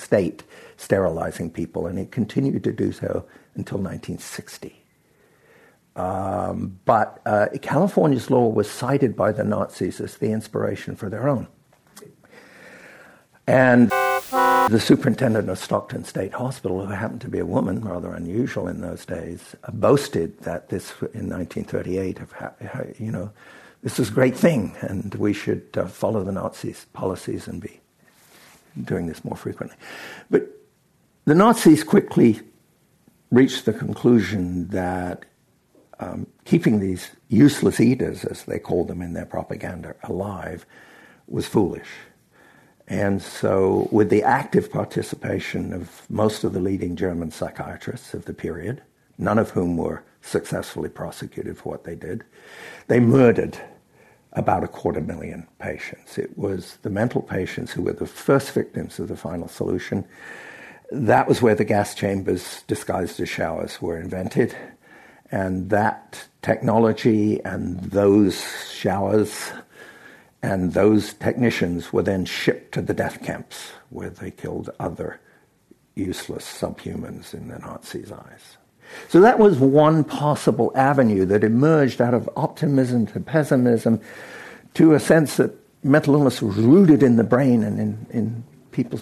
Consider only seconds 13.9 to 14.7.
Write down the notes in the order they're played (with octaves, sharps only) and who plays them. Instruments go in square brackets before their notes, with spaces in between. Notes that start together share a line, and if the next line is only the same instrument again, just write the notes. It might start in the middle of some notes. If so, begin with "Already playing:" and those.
Already playing: [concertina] G4 C5 F#5
C4 F#4 B4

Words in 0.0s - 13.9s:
state sterilizing people, and it continued to do so until 1960. Um, but uh, California's law was cited by the Nazis as the inspiration for their own. And